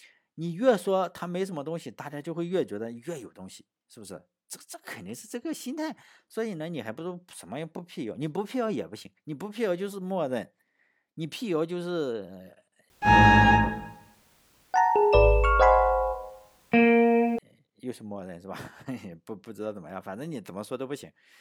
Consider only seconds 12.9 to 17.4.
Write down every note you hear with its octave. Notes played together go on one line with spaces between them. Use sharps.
A1 G#2 G#5 A#5
F#5 A5 A#5
G#4
G#1 B4 D5 E7
C#6 F6
C5 D#5 F#5 G#5 B5 C6
A#3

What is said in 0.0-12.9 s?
你越说他没什么东西，大家就会越觉得越有东西，是不是？这这肯定是这个心态。所以呢，你还不如什么也不辟谣，你不辟谣也不行，你不辟谣就是默认，你辟谣就是